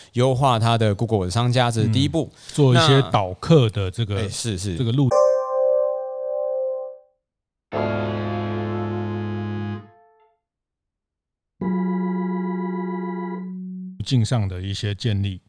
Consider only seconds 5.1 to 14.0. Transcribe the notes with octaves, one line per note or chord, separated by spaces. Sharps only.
C5 D5 G5
D2 G#2 B2 F4 A4 F5
F#3 F4 G#4 B5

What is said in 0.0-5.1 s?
优化它的 Google 的商家，这是第一步，做一些导客的这个是是这个路。